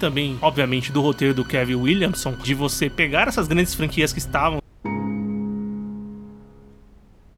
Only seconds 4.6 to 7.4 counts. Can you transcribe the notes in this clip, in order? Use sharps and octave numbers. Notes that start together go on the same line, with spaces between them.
C#2 G#2 C#3 G#3 A#5 C#7